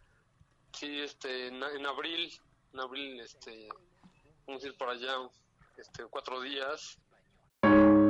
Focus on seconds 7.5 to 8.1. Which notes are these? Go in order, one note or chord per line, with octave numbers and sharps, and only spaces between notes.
G#2 C#5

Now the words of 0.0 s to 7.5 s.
Sí, este, en, en abril, en abril, este, vamos a ir para allá, este, cuatro días,